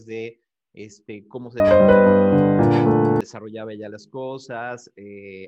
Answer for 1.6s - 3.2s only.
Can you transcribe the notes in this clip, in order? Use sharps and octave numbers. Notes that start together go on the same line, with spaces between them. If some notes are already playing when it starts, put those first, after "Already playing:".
Already playing: G2 D#5
C5
G3
B4
G2
D3
A#2
A3